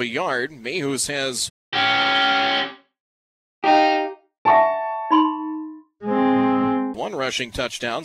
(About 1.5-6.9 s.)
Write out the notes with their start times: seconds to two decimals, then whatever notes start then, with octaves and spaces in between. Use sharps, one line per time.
1.73 C#4 G4
3.64 D#4 G4 F5
4.45 E5 F#5 G#5 A5 C#6
5.11 D#4 B5 C6
6.05 G#3 C4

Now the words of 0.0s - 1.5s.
a yard. Mayhews has